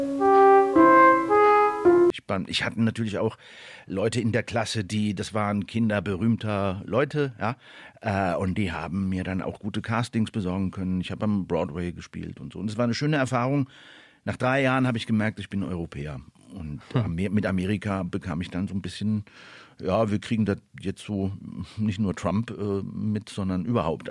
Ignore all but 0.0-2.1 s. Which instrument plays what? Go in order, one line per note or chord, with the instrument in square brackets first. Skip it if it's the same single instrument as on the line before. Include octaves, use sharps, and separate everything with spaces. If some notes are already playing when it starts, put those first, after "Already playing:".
Already playing: [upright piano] C#4
[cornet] G4
[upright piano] E4 [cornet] C5
[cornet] G#4
[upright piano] F4